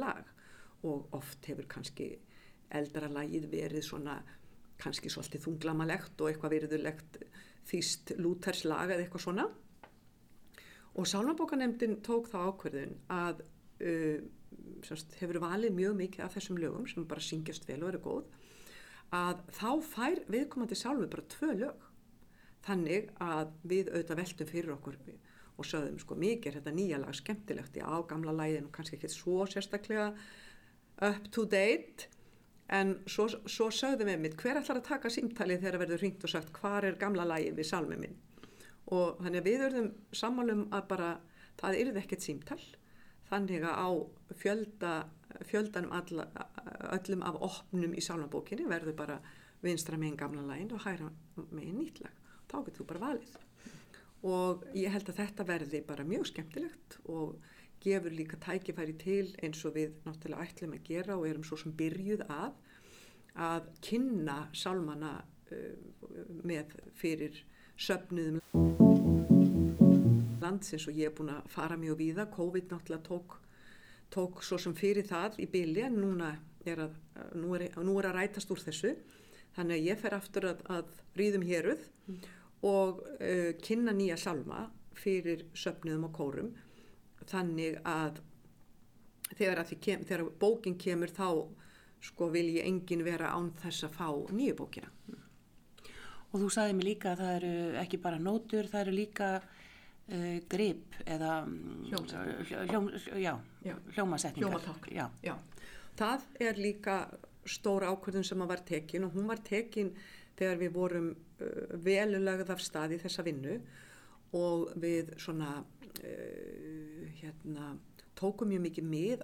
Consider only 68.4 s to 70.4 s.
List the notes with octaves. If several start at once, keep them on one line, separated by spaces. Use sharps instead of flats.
E2
C#3 F#3 A3
E2
C#3 F#3 A3
E2
C#3 F#3 A3
A#2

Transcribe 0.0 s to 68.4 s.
lag. Og oft hefur kannski eldra lagið verið svona kannski svolítið þunglamalegt og eitthvað veriðulegt þýst lúterslag eða eitthvað svona. Og Sálmabókanemdin tók þá ákverðun að uh, semst, hefur valið mjög mikið af þessum lögum sem bara syngjast vel og eru góð að þá fær viðkomandi sálmu bara tvö lög. Þannig að við auðvitað veltum fyrir okkur og sögðum sko mikið er þetta nýja lag skemmtilegt í ágamla lægin og kannski ekki svo sérstaklega up to date. En svo, svo sögðum við mitt hver ætlar að taka símtalið þegar verður ringt og sagt hvað er gamla lægin við salmið minn? Og þannig að við verðum sammálum að bara það yrði ekkert símtal þannig að á fjölda, fjöldanum alla, öllum af opnum í salmabókinni verður bara vinstra meginn gamla lægin og hæra meginn nýtt lag. Þá getur þú bara valið. Og ég held að þetta verði bara mjög skemmtilegt og gefur líka tækifæri til eins og við náttúrulega ætlum að gera og erum svo sem byrjuð að að kynna sálmana uh, með fyrir söfnuðum